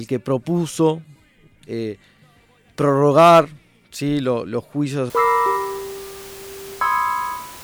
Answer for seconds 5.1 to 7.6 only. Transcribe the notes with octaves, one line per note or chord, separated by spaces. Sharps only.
A#4 B5 D6 E6 A#6 C7
G4
B5 C6 D#6 E6 G#6 C#7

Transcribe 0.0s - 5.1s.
el que propuso eh, prorrogar ¿sí? los juicios